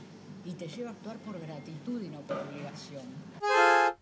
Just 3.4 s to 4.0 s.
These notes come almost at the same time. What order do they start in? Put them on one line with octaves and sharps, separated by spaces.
G#4 G#5 C5 A4 F4